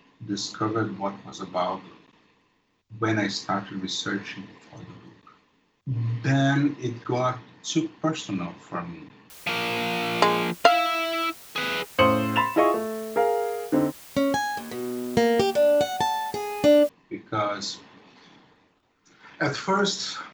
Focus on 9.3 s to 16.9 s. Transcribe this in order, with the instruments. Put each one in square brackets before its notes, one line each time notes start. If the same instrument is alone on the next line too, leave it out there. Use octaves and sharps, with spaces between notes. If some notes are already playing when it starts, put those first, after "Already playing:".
[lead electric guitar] F3 A#3
[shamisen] G#3
[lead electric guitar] E4 E5 [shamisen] F5
[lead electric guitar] G#4 B4
[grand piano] A2 C#3 C5 D#6 C#7 F#7
B5 C6 A6 E7 F7
E4 F4 G#4 D#5 F5 C#6
A3
G#4 A#4 F5
D3 C4 D#4
[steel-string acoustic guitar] C#4
G#5
D#2
B2
A#3
G4
D4
F#5
A5
G#4
D4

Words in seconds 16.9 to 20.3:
because at first